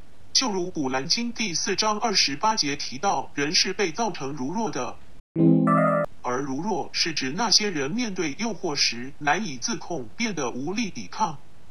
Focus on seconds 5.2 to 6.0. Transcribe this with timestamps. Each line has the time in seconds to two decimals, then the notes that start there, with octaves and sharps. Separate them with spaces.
5.36 E3 G#3 C4
5.67 D5 E5
5.77 D#5 F5
5.87 D5 E5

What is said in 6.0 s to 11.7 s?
而如弱是指那些人面对诱惑时难以自控，变得无力抵抗。